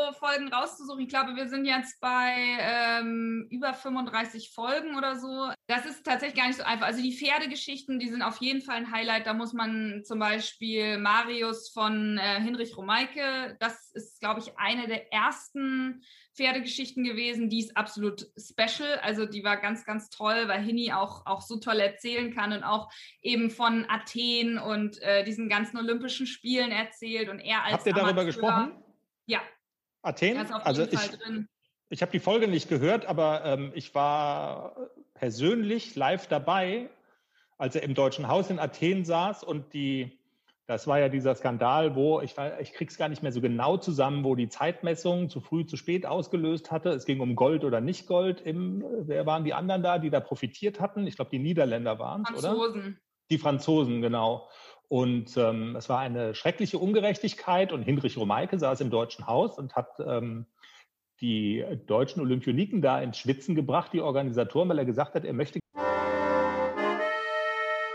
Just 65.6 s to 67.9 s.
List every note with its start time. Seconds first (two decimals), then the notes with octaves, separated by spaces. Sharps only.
65.76 F2 G#2 G3 C4 D4
66.76 D#3 G#3 D4 F4 G#4
66.99 A4 D#5